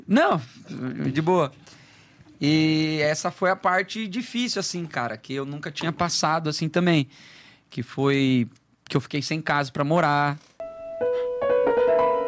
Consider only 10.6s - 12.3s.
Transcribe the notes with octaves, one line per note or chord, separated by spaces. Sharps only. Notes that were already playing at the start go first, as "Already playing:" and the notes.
Already playing: E5
B4
C#5
B4
A#4
B4
E5
B5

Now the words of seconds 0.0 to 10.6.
Não, de boa. E essa foi a parte difícil, assim, cara, que eu nunca tinha passado assim também. Que foi que eu fiquei sem casa pra morar.